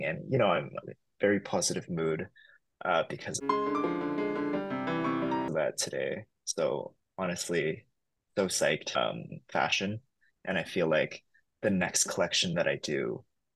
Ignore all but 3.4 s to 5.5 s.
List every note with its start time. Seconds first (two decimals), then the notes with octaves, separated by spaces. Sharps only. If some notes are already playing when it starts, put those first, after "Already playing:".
Already playing: C#3
3.49 G#3 C6
3.66 D3
3.75 D6
3.84 F3
4.01 D3
4.18 G#3
4.35 D3
4.53 G3
4.70 C3
4.87 E3
5.04 C3 C#6
5.22 G3
5.31 A#5